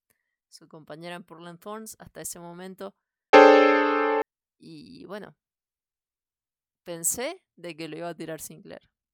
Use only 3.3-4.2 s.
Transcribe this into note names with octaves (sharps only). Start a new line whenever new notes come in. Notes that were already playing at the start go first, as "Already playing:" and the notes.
D4 G#4 A4 C5 C#5 G5